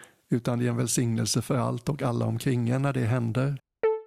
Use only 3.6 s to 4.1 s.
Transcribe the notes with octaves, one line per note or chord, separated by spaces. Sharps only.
A4